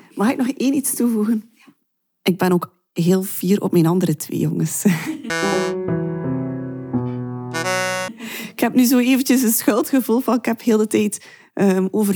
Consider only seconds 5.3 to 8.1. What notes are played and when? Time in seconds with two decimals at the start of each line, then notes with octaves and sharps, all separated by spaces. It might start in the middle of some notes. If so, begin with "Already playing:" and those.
Already playing: E3
5.43 G3
5.52 F#3
5.88 E3
6.24 C3
6.93 B2
7.54 E3
7.64 F#3